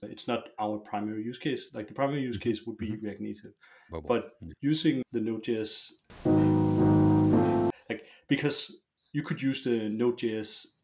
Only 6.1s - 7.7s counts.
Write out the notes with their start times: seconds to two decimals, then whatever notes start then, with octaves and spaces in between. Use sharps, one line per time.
6.25 G#2 D#3 F#3 B3 D#4
6.77 G#2 D#3 F#3 B3 D#4
7.31 A#2 F3 A3 C4 F4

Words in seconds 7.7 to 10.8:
like because you could use the Node.js